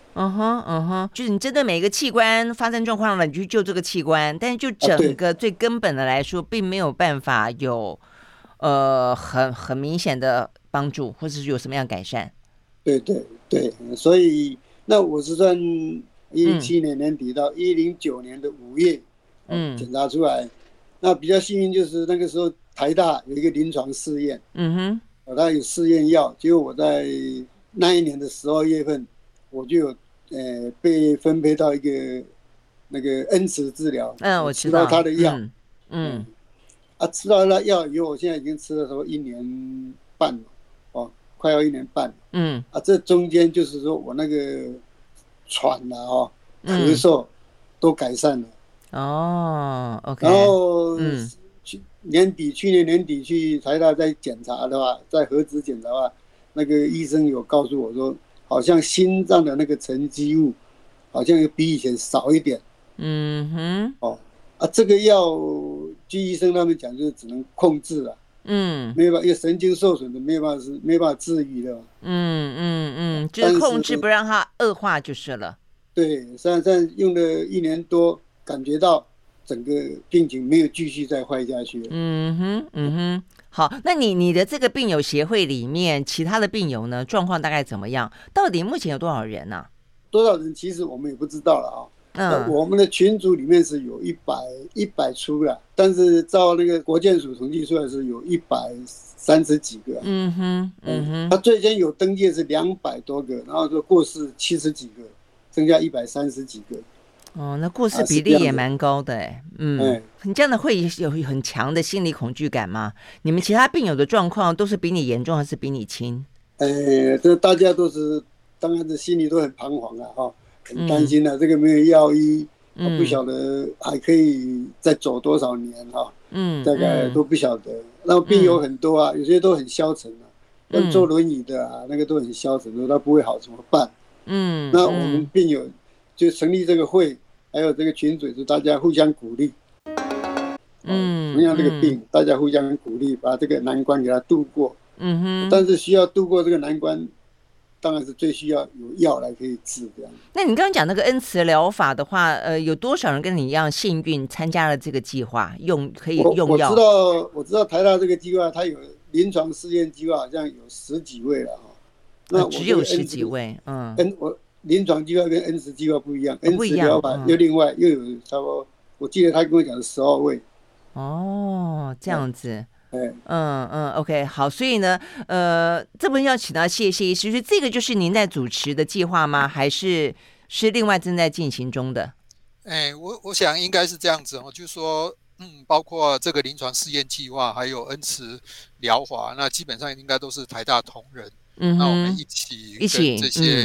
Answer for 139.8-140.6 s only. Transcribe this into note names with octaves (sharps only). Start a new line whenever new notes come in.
D#4
C4 C#4
G#3
F#3 C#4
F3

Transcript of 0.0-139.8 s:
嗯哼，嗯哼，就是你针对每一个器官发生状况了，你去救这个器官，但是就整个最根本的来说，啊、并没有办法有呃很很明显的帮助，或者是有什么样改善。对对对，所以那我是算一零七年年底到一零九年的五月，嗯，检查出来，那比较幸运就是那个时候台大有一个临床试验，嗯哼，我他有试验药，结果我在那一年的十二月份，我就有。呃，被分配到一个那个恩慈治疗，嗯，我知道。他的药，嗯，嗯，啊，吃到那药以后，我现在已经吃了什么一年半了，哦，快要一年半，嗯，啊，这中间就是说我那个喘了哦，咳嗽都改善了，哦，OK，然后 去年底，去年年底去台大再检查的话，在核磁检查的话，那个医生有告诉我说。好像心脏的那个沉积物，好像又比以前少一点。嗯哼。哦，啊，这个药，据医生他们讲，就是只能控制了。嗯。没有办法，因为神经受损的，没有办法是没办法治愈的。嗯嗯嗯，就是控制不让它恶化就是了。对，现在用了一年多，感觉到整个病情没有继续再坏下去。嗯哼，嗯哼。好，那你你的这个病友协会里面，其他的病友呢，状况大概怎么样？到底目前有多少人呢、啊？多少人？其实我们也不知道了啊。嗯，我们的群组里面是有一百一百出了，但是照那个国建署统计出来是有一百三十几个。嗯哼，嗯哼。他最先有登记的是两百多个，然后就过世七十几个，增加一百三十几个。哦，那过世比例也蛮高的哎，嗯，你这样的会有很强的心理恐惧感吗？你们其他病友的状况都是比你严重还是比你轻？呃，这大家都是，当然是心里都很彷徨啊，哈，很担心的。这个没有药医，不晓得还可以再走多少年哈，嗯，大概都不晓得。那病友很多啊，有些都很消沉啊，跟坐轮椅的啊，那个都很消沉，说他不会好怎么办？嗯，那我们病友就成立这个会。还有这个群组是大家互相鼓励，